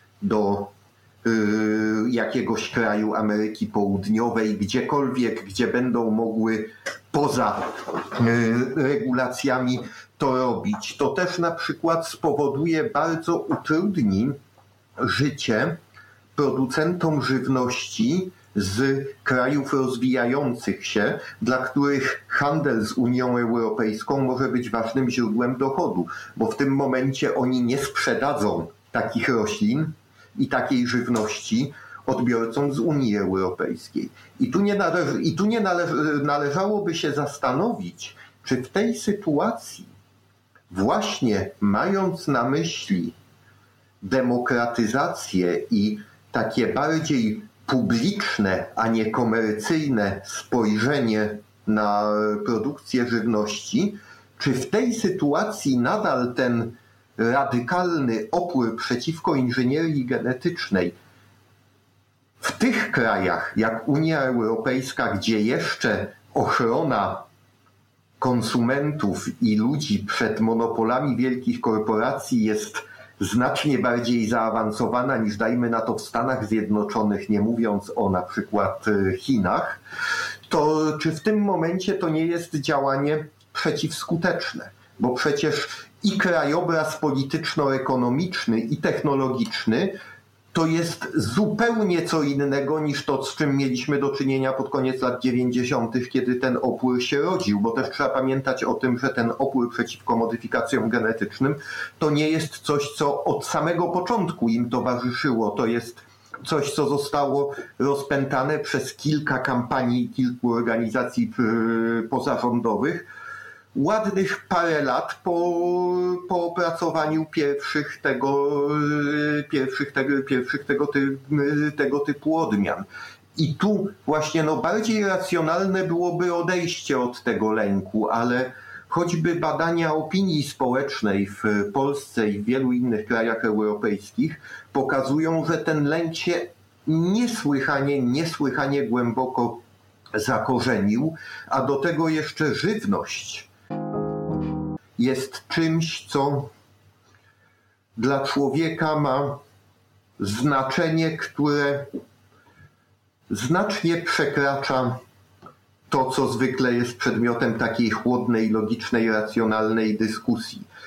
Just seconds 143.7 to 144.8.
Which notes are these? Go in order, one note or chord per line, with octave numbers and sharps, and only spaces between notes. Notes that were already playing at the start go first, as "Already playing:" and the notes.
Already playing: D#3 G#3 C4 F4 G#4
D#3 G#3 C4 F4 G#4
D#2 D#3 G3 B3